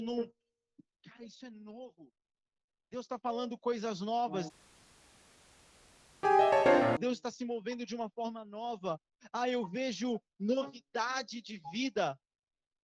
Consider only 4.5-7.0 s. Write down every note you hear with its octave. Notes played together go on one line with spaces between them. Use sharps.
G4 G#4 G5 G#5
D#5 E5
C#5 A5
C4 D4 F4 A#4 C5 C#5
A#2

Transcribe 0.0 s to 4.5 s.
num. Cara, isso é novo. Deus está falando coisas novas,